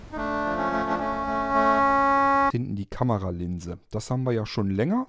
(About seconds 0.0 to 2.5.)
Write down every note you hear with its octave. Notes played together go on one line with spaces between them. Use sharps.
D#4
A3 D4
F3
C#4
A3
D4
A3 C#4
A3
A3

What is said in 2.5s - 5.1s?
hinten die Kameralinse. Das haben wir ja schon länger.